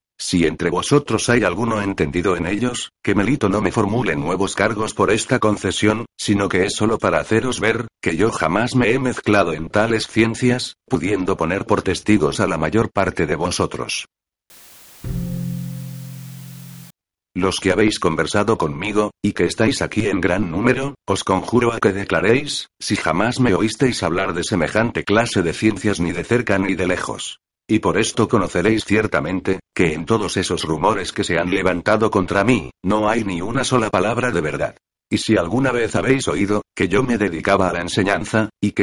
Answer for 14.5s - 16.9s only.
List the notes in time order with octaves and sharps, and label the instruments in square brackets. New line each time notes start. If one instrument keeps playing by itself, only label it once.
[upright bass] C3 F3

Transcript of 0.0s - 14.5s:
Si entre vosotros hay alguno entendido en ellos, que Melito no me formule nuevos cargos por esta concesión, sino que es solo para haceros ver, que yo jamás me he mezclado en tales ciencias, pudiendo poner por testigos a la mayor parte de vosotros.